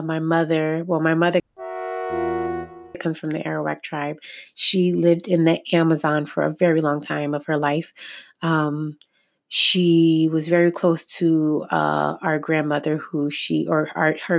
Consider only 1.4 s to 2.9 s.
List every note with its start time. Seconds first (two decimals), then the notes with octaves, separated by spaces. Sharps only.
1.59 F#4 A#4 E5
2.10 E2 F4